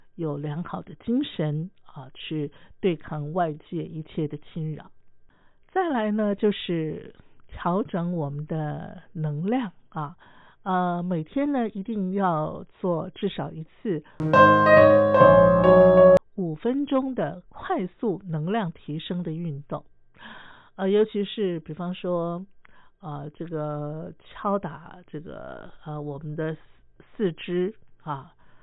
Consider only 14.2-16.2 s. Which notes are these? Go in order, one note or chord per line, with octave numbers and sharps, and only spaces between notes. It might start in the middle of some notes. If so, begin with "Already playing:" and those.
Already playing: D#3
G#2 C5
D#5
G#2 C#5
C5
A#1 C#5
F#3 C#5
C#5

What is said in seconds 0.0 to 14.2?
有良好的精神啊，去对抗外界一切的侵扰。再来呢，就是调整我们的能量啊，呃，每天呢一定要做至少一次